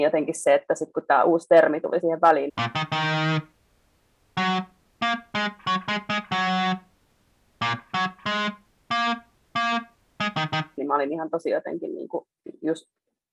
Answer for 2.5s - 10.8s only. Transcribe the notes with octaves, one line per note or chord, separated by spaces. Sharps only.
A#2
D#3
D#3
F#3
A#3
G#3
F#3
G#3
G#3
F#3
A#2
F#3
G#3
A#3
A#3
G#3
D#3
D#3